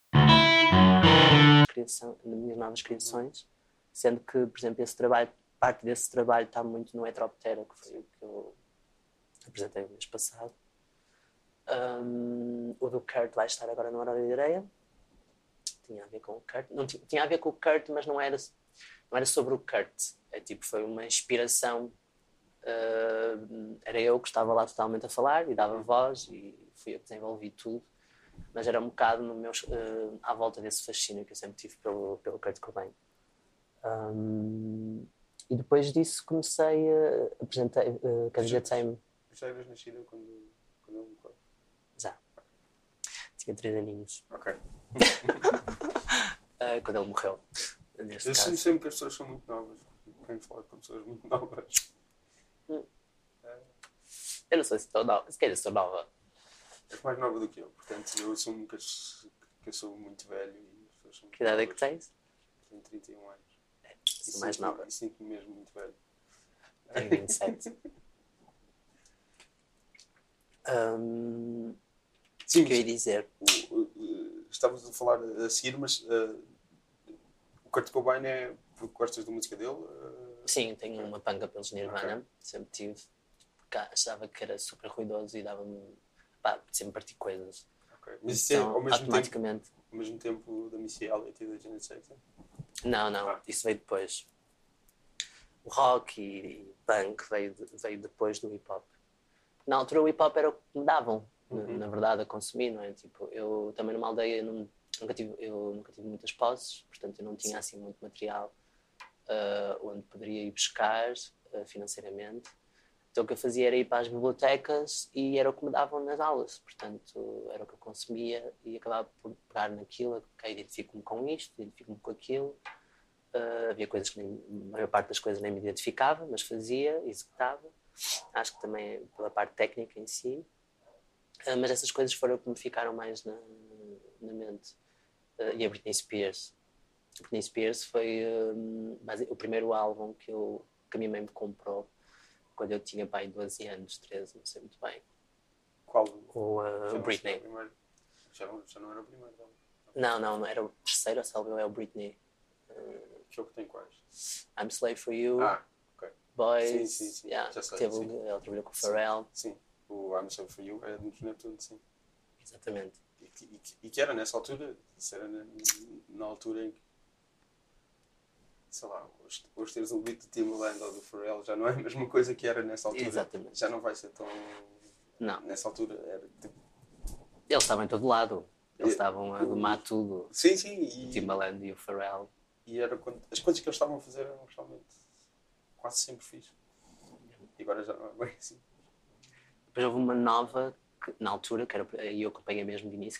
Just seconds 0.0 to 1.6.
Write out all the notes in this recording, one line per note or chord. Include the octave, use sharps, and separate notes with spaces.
D2
E4
F#2
E3 A#4
D3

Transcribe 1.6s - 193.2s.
criação, minhas novas criações, sendo que, por exemplo, esse trabalho, parte desse trabalho está muito no Heteroptera, que foi o que eu apresentei o mês passado. Um, o do Kurt vai estar agora no Horário de Areia. Tinha a ver com o Kurt. Não, tinha, a ver com o Kurt, mas não era, não era sobre o Kurt. É tipo, foi uma inspiração. Uh, era eu que estava lá totalmente a falar e dava voz e fui eu que desenvolvi tudo. Mas era um bocado no meu, uh, à volta desse fascínio que eu sempre tive pelo, pelo Kurt Cobain. Um, e depois disso comecei a apresentar, uh, candidatei-me. Já eras nascida quando, quando ele. Tinha três aninhos. Ok. uh, quando ele morreu. Eu sinto sempre que as pessoas são muito novas. Quem fala com pessoas muito novas. Hum. É. Eu não sei se estou nova. Se calhar sou nova. És mais nova do que eu, portanto eu assumo que, que eu sou muito velho e as pessoas são Que idade é que tens? Tenho 31 anos. É, sou mais nova. E sinto-me mesmo muito velho. Tenho 27. um, Sim, que eu ia dizer? O, estávamos a falar a seguir, mas uh, o Kurt Cobain é porque gostas da música dele? Uh, Sim, tenho uma panca pelos Nirvana, Ok. sempre tive. Porque achava que era super ruidoso e dava-me. pá, sempre partir coisas. Ok. Mas isso é Então, ao mesmo, tempo, automaticamente. ao mesmo tempo da Missy Elliott e da Janet Jackson? Não, não, Ah. isso veio depois. O rock e, e punk veio, de- veio depois do hip hop. Na altura o hip hop era o que me davam, Uhum. na, verdade, a consumir, não é? Tipo, eu também numa aldeia não, nunca, tive, eu nunca tive muitas posses, portanto eu não tinha assim muito material ah, onde poderia ir buscar ah, financeiramente. Então o que eu fazia era ir para as bibliotecas e era o que me davam nas aulas, portanto era o que eu consumia e acabava por pegar naquilo, ok, identifico-me com isto, identifico-me com aquilo. Ah, havia coisas que nem, a maior parte das coisas nem me identificava, mas fazia, executava. Acho que também pela parte técnica em si. Ah, mas essas coisas foram que me ficaram mais na, na mente. Ah, e a Britney Spears. A Britney Spears foi basi- o primeiro álbum que, eu, que a minha mãe me comprou quando eu tinha pai 12 anos, 13, não sei muito bem. Qual? O uh, Britney. Já não, já não era o primeiro, não. Não, não, era o terceiro, salvo é o Britney. Que jogo tem quais? I'm Slave for You, Ah, ok. Boys. sim, sim, sim, yeah, já sei, teve, sim. Ele trabalhou com o Pharrell, Sim. O I'm So For You é do Neptuno, sim. exatamente. E, que- e que- e que era nessa altura, isso era na, na altura em que, sei lá, hoje, hoje teres um beat do Timbaland ou do Pharrell já não é a mesma coisa que era nessa altura. Exatamente. Já não vai ser tão... Não, Nessa altura era tipo... eles estavam em todo lado. Eles E- estavam a domar tudo. Sim, sim, e, O Timbaland e o Pharrell. e era quando, as coisas que eles estavam a fazer eram realmente quase sempre fixe. E agora já não é bem assim. Depois houve uma nova, que, na altura, que era, e eu acompanhei mesmo de início,